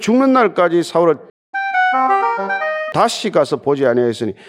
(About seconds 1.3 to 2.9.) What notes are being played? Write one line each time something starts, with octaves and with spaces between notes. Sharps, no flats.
G5
F#5
C4
G4
A#4
G3
G5
D#5